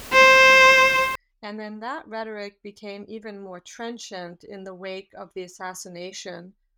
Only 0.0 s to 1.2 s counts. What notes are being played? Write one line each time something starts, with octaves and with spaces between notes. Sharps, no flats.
C5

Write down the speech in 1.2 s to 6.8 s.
And then that rhetoric became even more trenchant in the wake of the assassination